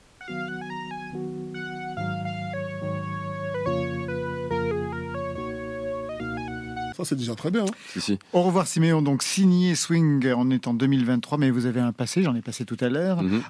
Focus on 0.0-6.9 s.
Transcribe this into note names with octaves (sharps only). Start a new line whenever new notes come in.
F#5
D#3 F#3 B3 F#4 F5
F#5
G#5
A#5
G#5
D#3 F#3 B3 F#4
F#5
G#2 D#3 F#3 F5
F5
C#5
G#2 D#3 F#3
B4
F2 C#3 F3 A#3 F4 C#5
B4
F2 C#3 F3 A#3 F4 A#4
G#4
A#4
C#5
C#2 B2 A#3 D#4 F#4 C#5
D#5
C#2 B2 A#3 D#4 F#4 F5
G#5
F#5
F#5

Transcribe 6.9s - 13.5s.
Ça, c'est déjà très bien. hein. Si, si. Au revoir Siméon, donc signé Swing, on est en 2023, mais vous avez un passé, j'en ai passé tout à l'heure, Mhm.